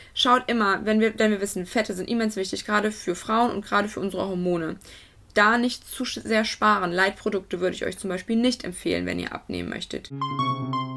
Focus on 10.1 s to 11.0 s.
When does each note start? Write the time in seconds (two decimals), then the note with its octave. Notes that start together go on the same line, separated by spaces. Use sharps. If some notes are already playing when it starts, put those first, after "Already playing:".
Already playing: C#3
10.21 C6
10.31 C#3
10.39 C3 C#6
10.50 C3
10.62 C3
10.73 C6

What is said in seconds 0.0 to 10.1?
Schaut immer, wenn wir, denn wir wissen, Fette sind immens wichtig, gerade für Frauen und gerade für unsere Hormone da nicht zu sehr sparen. Leitprodukte würde ich euch zum Beispiel nicht empfehlen, wenn ihr abnehmen möchtet.